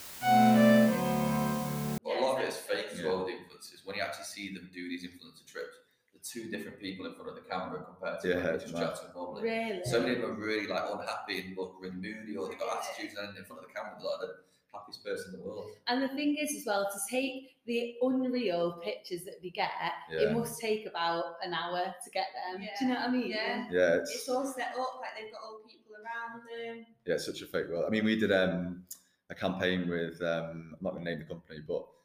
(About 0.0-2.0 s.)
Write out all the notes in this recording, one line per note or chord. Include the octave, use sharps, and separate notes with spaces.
B2 A3 C4 F#5
D5
D2 D3 F#3 B3 C5
D2 D3 F#3